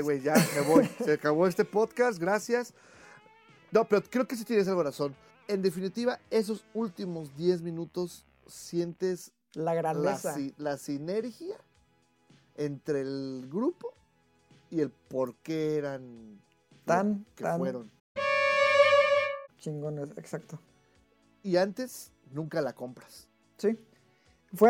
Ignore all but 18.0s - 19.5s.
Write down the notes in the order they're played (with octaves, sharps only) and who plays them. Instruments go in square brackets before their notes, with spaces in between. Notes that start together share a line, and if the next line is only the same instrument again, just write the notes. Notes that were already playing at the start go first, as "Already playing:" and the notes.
[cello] C#5 D5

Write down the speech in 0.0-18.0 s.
güey, ya, me voy. Se acabó este podcast, gracias. No, pero creo que sí tienes algo de razón. En definitiva, esos últimos 10 minutos sientes la grandeza. la sinergia entre el grupo y el por qué eran tan, que tan fueron.